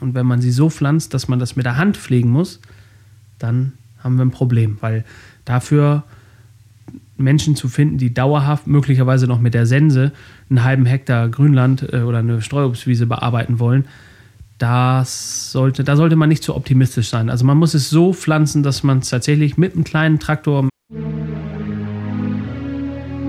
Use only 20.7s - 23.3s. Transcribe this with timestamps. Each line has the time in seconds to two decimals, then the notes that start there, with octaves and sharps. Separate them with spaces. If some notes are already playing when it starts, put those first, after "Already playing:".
20.89 D#2 D#3 A3
21.25 G#3
21.62 G#2 D#3 G#3
22.00 B3
22.36 E2 B2 C#4
22.72 C#4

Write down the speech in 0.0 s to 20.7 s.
Und wenn man sie so pflanzt, dass man das mit der Hand pflegen muss, dann haben wir ein Problem, weil dafür Menschen zu finden, die dauerhaft, möglicherweise noch mit der Sense, einen halben Hektar Grünland äh, oder eine Streuobstwiese bearbeiten wollen, das sollte, da sollte man nicht zu optimistisch sein. Also man muss es so pflanzen, dass man es tatsächlich mit einem kleinen Traktor, mit